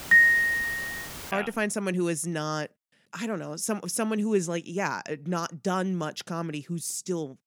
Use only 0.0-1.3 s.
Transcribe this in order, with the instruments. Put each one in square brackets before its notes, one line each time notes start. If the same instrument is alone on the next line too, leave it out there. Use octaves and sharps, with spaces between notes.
[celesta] A#6